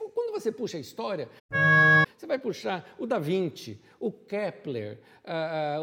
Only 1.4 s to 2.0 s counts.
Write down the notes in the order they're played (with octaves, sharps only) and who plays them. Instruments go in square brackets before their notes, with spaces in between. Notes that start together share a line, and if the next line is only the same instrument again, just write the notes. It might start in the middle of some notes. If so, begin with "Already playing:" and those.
[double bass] D#3 [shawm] C#5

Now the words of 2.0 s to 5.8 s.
você vai puxar o Da Vinci, o Kepler, uh,